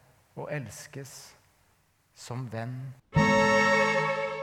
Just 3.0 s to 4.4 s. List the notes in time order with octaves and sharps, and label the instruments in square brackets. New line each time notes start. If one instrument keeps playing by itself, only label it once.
[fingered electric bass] D#3 G#3 B3 [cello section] A4 C#5 [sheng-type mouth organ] A#5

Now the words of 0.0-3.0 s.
og elskes som venn